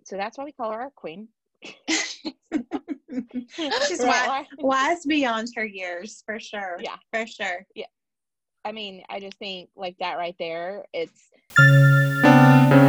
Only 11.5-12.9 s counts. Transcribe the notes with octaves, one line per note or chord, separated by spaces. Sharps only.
C#3 F6 A6
B3 C4 D4
C#3 C4 C#4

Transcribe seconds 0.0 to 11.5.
So that's why we call her our queen. She's wise, wise beyond her years, for sure. Yeah, for sure. Yeah. I mean, I just think like that right there, it's